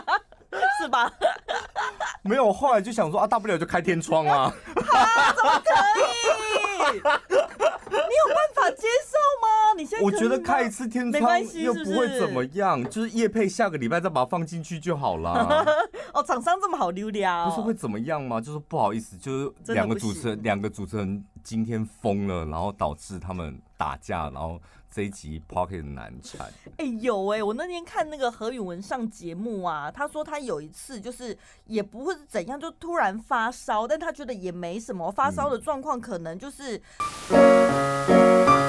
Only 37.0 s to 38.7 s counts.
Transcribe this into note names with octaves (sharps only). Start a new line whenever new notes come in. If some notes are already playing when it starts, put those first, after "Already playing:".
Already playing: D6
F#3 A#3 C#4
C#3
F#3 A#3 C#4
C#3 D6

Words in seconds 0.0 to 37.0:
是吧？没有，后来就想说啊，大不了就开天窗啊，啊，怎么可以？你有办法接受吗？你现在我觉得开一次天窗又不会怎么样，是是就是叶配下个礼拜再把它放进去就好了。哦，厂商这么好溜掉，不是会怎么样吗？就是不好意思，就是两个主持人，两个主持人今天疯了，然后导致他们。打架，然后这一集 Pocket 难产。哎、有哎、我那天看那个何允文上节目啊，他说他有一次就是也不会是怎样，就突然发烧，但他觉得也没什么，发烧的状况可能就是